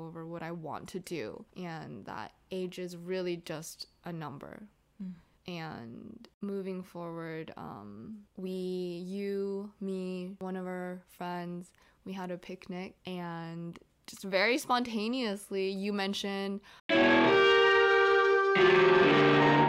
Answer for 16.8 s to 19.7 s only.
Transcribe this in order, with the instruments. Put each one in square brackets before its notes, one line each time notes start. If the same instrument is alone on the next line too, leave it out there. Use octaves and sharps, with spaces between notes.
[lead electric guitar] B2 E4 [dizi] C#5
[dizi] G4 [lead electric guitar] A#4
[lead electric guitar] F#3 F4
D3 A#3
[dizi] A#5